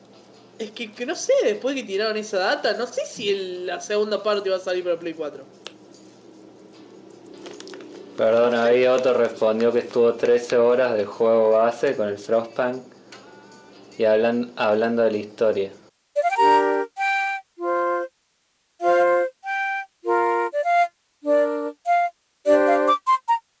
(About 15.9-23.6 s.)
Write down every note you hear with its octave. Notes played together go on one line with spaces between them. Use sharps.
D5
F5
G5
D4 G4 A#4 A#5
G5
F4 C5
F4 C5 F5
G5
F4 A#4
D5
F5
D4 A#4 D5
F5
D4 G4 C5 D5
F5
D6
C6
A#5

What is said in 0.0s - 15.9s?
Es que, que no sé, después que tiraron esa data, no sé si el- la segunda parte va a salir para Play 4. Perdón, ahí otro respondió que estuvo 13 horas de juego base con el Frostpunk y hablan, hablando de la historia.